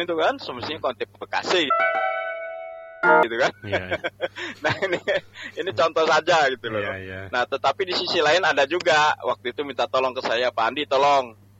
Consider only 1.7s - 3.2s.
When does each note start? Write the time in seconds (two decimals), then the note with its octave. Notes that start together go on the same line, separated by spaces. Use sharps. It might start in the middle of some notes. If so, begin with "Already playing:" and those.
Already playing: E5
1.80 F#5
1.95 F#5
3.03 F3 A#3 D#4 F5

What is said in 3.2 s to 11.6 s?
gitu kan Iya. iya. nah ini ini contoh saja gitu loh Iya, iya. Nah, tetapi di sisi lain ada juga waktu itu minta tolong ke saya, Pak Andi tolong